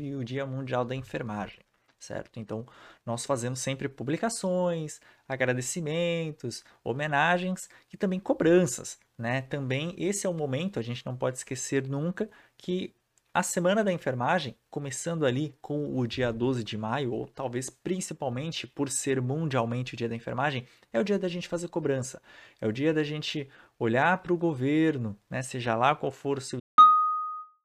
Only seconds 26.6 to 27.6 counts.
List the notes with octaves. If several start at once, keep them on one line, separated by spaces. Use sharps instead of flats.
D#6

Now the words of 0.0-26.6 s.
e o Dia Mundial da Enfermagem certo? Então, nós fazemos sempre publicações, agradecimentos, homenagens e também cobranças, né? Também esse é o momento, a gente não pode esquecer nunca que a semana da enfermagem, começando ali com o dia 12 de maio, ou talvez principalmente por ser mundialmente o dia da enfermagem, é o dia da gente fazer cobrança. É o dia da gente olhar para o governo, né, seja lá qual for o seu